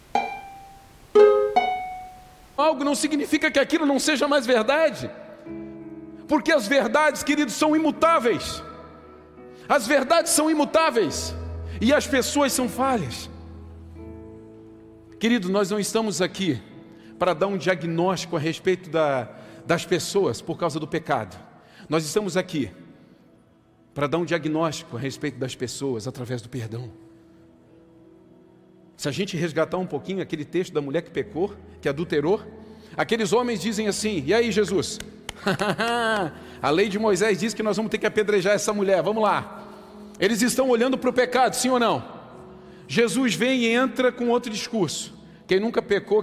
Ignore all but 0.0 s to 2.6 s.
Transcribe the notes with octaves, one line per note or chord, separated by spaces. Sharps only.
G5
G#4 C5
F#5